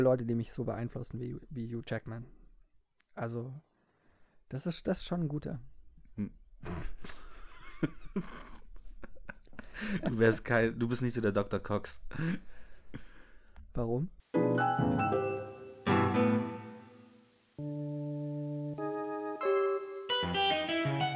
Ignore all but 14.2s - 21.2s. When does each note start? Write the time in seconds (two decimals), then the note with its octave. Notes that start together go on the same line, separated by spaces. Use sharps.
14.34 B2 F3 D4 D#4 G#4 B4
14.58 G5 G#5 E6 F#6
14.77 E2 A2 C#3 E3
14.98 G#2 G5 E6 E7
15.12 G4 C5
15.87 G2 B2 D#3 E3
16.14 A2 B3
17.59 D3
18.78 D#4 G#4
19.41 G4 C#5 C6 E6
20.10 B4
20.23 F2
20.35 G4
20.50 D#4
20.69 E4
20.85 C#3
21.01 F#5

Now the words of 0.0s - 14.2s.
Leute, die mich so beeinflussen wie, wie Hugh Jackman. Also, das ist, das ist schon ein guter. Du wärst kein, du bist nicht so der Dr. Cox. Warum?